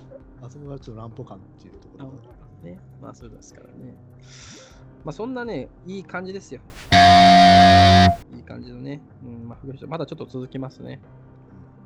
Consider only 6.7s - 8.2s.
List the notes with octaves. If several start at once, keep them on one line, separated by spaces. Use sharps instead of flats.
F#2 F5